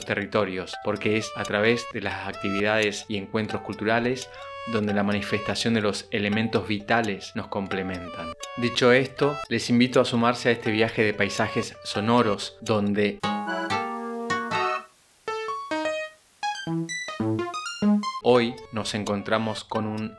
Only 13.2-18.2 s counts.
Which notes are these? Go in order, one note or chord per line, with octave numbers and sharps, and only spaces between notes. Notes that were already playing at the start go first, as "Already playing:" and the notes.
G#2 G#3 C#5
F#3 E4 F#6
A#3 G4 A4 F5
F#4
A3 F#4 A4 D#5 A#5 E6
A4
C#6
D#4
D#5
G#5
G6
E3
B6
D#5
A2
F4
D#6
F6
G#3
C6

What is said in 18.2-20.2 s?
hoy nos encontramos con un